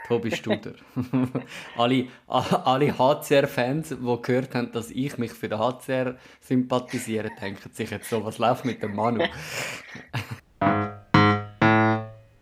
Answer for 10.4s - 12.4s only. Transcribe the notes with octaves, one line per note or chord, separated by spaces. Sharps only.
G2
G#2
G#2
A2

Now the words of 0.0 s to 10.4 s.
Tobi Studer. alle alle HCR-Fans, die gehört haben, dass ich mich für den HCR sympathisiere, denken sich jetzt so, was läuft mit dem Manu?